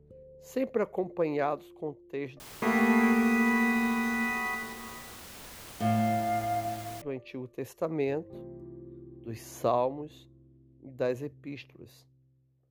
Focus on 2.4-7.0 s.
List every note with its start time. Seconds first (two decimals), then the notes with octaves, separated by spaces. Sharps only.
2.62 A3 A#3 F#4 G4 B5 D#6
5.80 A2 F5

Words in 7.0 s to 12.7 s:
do Antigo Testamento, dos Salmos e das Epístolas.